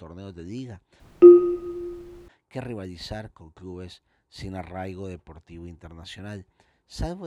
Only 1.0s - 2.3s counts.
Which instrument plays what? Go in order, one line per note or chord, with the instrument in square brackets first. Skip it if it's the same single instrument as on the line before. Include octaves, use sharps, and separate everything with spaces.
[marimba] F4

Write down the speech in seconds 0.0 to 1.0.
torneos de liga